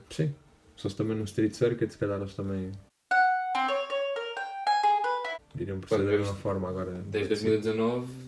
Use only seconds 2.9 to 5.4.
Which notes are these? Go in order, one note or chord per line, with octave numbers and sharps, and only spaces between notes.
F#5
C4
C#5
C#5
A#4
G5
G#5
G#4
B4
E4